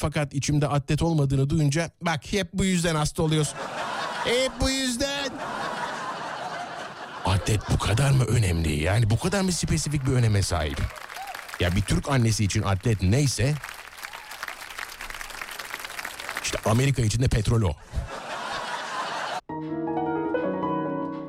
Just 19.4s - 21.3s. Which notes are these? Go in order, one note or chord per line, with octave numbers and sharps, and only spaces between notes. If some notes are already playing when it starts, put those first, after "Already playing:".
D#3 A#5
A#3 E4
D#3 G#5
F#5
A#3 E4 A#4
G#4
D#3 A#4
B4
F#3 C#4 C#5
A#5
D#3 B5
F#3 C#4
D#3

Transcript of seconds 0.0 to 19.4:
Fakat içimde atlet olmadığını duyunca bak hep bu yüzden hasta oluyorsun. Hep bu yüzden. Atlet bu kadar mı önemli? Yani bu kadar mı spesifik bir öneme sahip? Ya bir Türk annesi için atlet neyse işte Amerika için de petrol o.